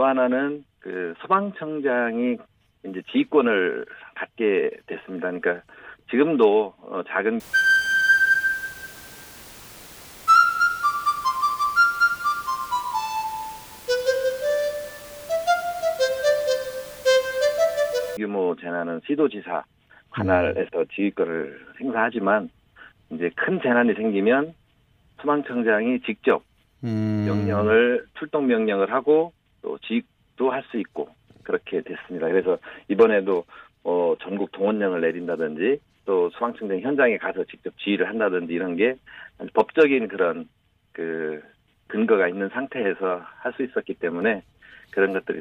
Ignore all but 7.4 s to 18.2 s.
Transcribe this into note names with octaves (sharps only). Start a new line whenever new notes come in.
G6
E6
F6
F6
D6
D6
C6
D6
D6
F6
F6
D6
C6
B5
A5
B4
C5
C5
D5
E5
F5
E5
C5
D5
C5
C5
D5
E5
D5
B4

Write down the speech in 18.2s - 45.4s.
규모 재난은 시도지사 관할에서 지휘권을 행사하지만 이제 큰 재난이 생기면 소방청장이 직접 음. 명령을 출동 명령을 하고 또 지휘도 할수 있고 그렇게 됐습니다. 그래서 이번에도 어 전국 동원령을 내린다든지 또 소방청장 현장에 가서 직접 지휘를 한다든지 이런 게 법적인 그런 그 근거가 있는 상태에서 할수 있었기 때문에 그런 것들이